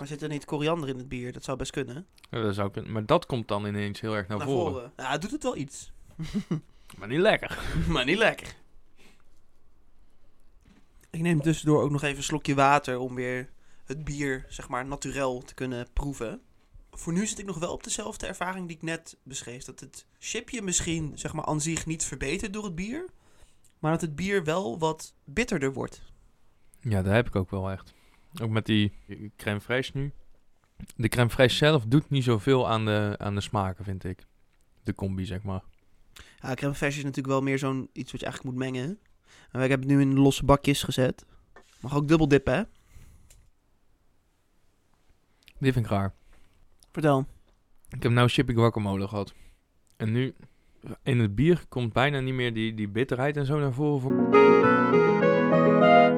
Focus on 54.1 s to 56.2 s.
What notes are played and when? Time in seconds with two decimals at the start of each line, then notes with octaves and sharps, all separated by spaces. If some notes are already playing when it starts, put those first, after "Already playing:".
Already playing: B2 F#3 C#4
54.19 A#3
54.33 C#4 G#4 A#4
54.48 F#3
54.62 B2 A4 B4
54.78 A#3
54.92 E3 G#4 A#4
55.07 G#3
55.21 E3 B4 C#5
55.36 B3
55.51 E3 C#5 D#5
55.66 G#3
55.80 E3 D#5 F5
55.96 B3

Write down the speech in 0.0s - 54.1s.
Maar zit er niet koriander in het bier? Dat zou best kunnen. Ja, dat zou kunnen. Maar dat komt dan ineens heel erg naar, voren. Ja, het doet het wel iets. Maar niet lekker. maar niet lekker. Ik neem tussendoor ook nog even een slokje water om weer het bier, zeg maar, naturel te kunnen proeven. Voor nu zit ik nog wel op dezelfde ervaring die ik net beschreef. Dat het chipje misschien, zeg maar, aan zich niet verbetert door het bier. Maar dat het bier wel wat bitterder wordt. Ja, dat heb ik ook wel echt. Ook met die crème fraîche nu. De crème fraîche zelf doet niet zoveel aan de, aan de smaken, vind ik. De combi, zeg maar. Ja, crème fraîche is natuurlijk wel meer zo'n iets wat je eigenlijk moet mengen. En ik heb het nu in losse bakjes gezet. Mag ook dubbel dippen, hè? Die vind ik raar. Vertel. Ik heb nou chippy guacamole gehad. En nu, in het bier komt bijna niet meer die, die bitterheid en zo naar voren voor